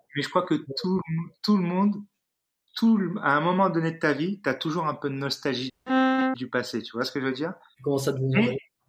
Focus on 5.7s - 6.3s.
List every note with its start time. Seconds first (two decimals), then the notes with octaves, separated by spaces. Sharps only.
5.89 C4